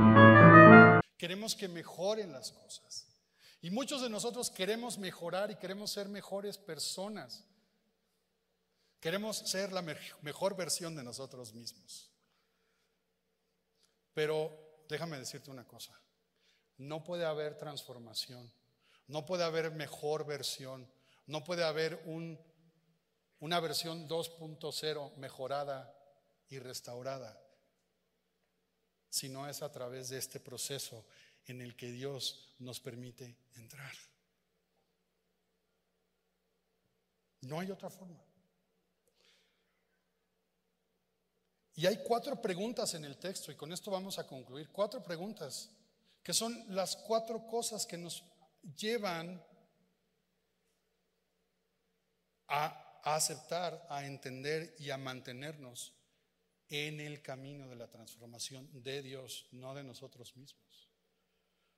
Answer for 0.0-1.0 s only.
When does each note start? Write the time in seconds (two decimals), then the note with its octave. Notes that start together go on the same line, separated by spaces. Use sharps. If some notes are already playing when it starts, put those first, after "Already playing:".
Already playing: A2 A3
0.16 A2 C#5
0.34 D5
0.41 E3
0.53 D#5
0.66 A3
0.72 F5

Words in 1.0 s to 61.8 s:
queremos que mejoren las cosas. Y muchos de nosotros queremos mejorar y queremos ser mejores personas. Queremos ser la mejor versión de nosotros mismos. Pero déjame decirte una cosa, no puede haber transformación, no puede haber mejor versión, no puede haber una versión 2.0 mejorada y restaurada, si no es a través de este proceso en el que Dios nos permite entrar. No hay otra forma. Y hay cuatro preguntas en el texto, y con esto vamos a concluir. Cuatro preguntas, que son las cuatro cosas que nos llevan a, aceptar, a entender y a mantenernos en el camino de la transformación de Dios, no de nosotros mismos.